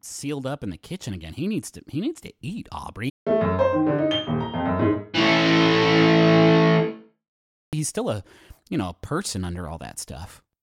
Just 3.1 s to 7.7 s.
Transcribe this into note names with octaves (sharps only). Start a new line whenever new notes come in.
A3
F#2
C5
D#3
D3
D#4
G7
D#1
A#5
F2
F#2
G#2
E3 A3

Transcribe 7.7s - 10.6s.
He's still a, you know, a person under all that stuff.